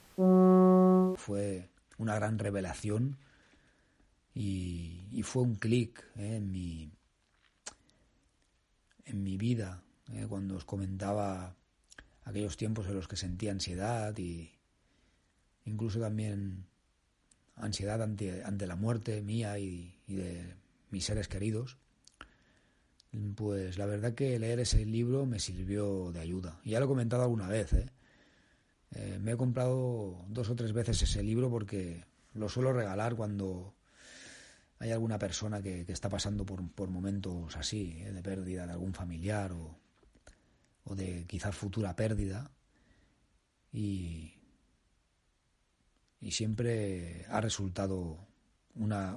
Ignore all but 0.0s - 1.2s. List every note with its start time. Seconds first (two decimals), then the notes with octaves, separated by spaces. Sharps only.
0.19 F#3